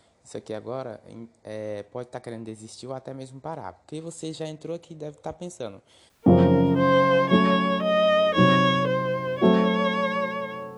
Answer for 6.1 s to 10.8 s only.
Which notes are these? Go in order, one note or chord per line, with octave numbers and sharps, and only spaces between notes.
F#2 C#3 F3 C4 F4 A#4
C5
F#3 A3 C#4 A4 C#5
D#5
C3 F#3 C4 D#4 C#5
C5
F#3 A3 C4 F#4 C#5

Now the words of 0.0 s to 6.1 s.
isso aqui agora é, pode estar tá querendo desistir ou até mesmo parar, porque você já entrou aqui e deve estar tá pensando: